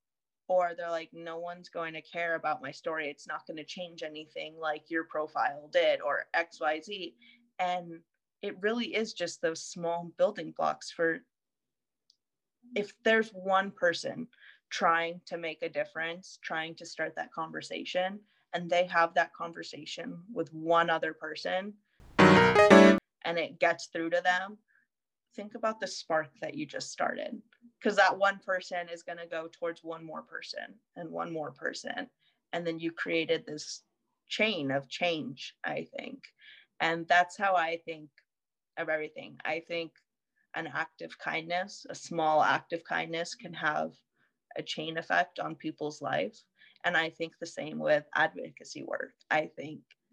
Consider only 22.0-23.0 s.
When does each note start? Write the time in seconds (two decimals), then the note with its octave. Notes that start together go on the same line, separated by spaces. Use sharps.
22.19 G2 D#3 F#3
22.35 B1 A#4
22.55 G#4 D#5
22.70 G3 A3 D4 E4 C#5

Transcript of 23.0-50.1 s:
and it gets through to them, think about the spark that you just started because that one person is going to go towards one more person and one more person. And then you created this chain of change i think. And that's how i think of everything. I think an act of kindness a small act of kindness can have a chain effect on people's life. And i think the same with advocacy work. I think